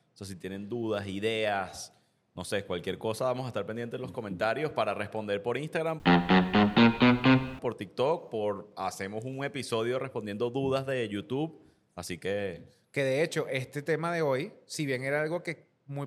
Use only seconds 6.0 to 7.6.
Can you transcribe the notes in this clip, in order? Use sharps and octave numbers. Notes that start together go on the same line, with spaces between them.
F2
F#2
G#2
A#2
B2
C3